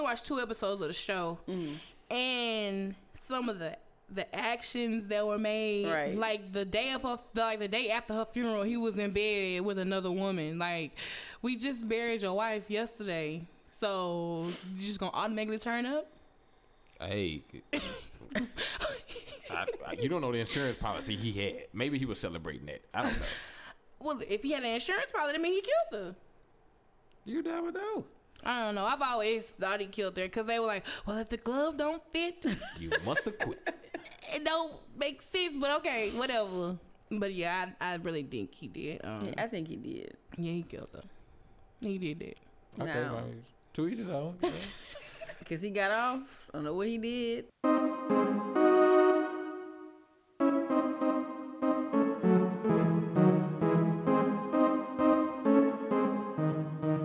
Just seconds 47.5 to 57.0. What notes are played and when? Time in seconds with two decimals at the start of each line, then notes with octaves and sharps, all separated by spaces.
47.64 C4 D#4
48.10 G#3 C4
48.55 D#4 F#4
50.40 C#4 E4
50.70 C4 D#4
51.01 C4 D#4
51.62 C4 D#4
51.93 A3 C#4
52.23 F#3 A3
52.64 A3
52.69 E3 G#3
53.15 D#3 F#3
53.61 E3 G#3
54.07 G#3 C4
54.53 C4 D#4
54.99 C4 D#4
55.45 A3 C#4
55.91 G#3 C4
56.38 D#3
56.82 D#3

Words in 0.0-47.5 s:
watched two episodes of the show, Mm-hmm. and some of the the actions that were made, Right. like the day of her, like the day after her funeral, he was in bed with another woman. Like, we just buried your wife yesterday, so you just gonna automatically turn up? Hey. I, I, you don't know the insurance policy he had. Maybe he was celebrating that. I don't know. Well, if he had an insurance policy, that mean he killed her. You never know. I don't know. I've always thought he killed her because they were like, well, if the glove don't fit, You must have quit. it don't make sense. But okay, whatever. But yeah, I, I really think he did. Um, Yeah, I think he did. yeah, he killed her. He did that. Okay, No. well, to each his own. you know. Because he got off. I don't know what he did.